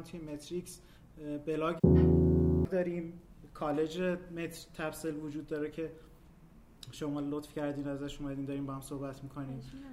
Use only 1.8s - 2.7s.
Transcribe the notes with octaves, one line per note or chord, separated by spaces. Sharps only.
E2 C#3 F#3